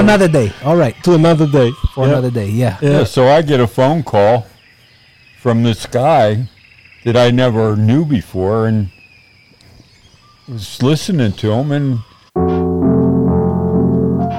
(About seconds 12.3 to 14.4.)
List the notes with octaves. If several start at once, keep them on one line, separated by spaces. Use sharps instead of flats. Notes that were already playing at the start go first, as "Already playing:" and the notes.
F2 F#4
C3 F#3 A3
F2
C3 F#3 A3
F5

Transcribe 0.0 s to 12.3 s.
For another day. All right. to another day. For Yeah. another day. Yeah. Yeah. Yeah, so I get a phone call from this guy that I never knew before and was listening to him and